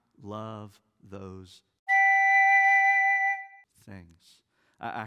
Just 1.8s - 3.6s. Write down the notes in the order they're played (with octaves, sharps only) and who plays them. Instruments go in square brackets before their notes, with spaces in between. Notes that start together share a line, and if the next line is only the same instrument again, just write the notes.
[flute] G5 [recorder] B6